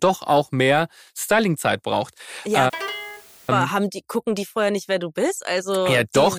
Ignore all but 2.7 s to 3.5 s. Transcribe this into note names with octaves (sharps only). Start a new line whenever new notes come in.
E4
G4
G#4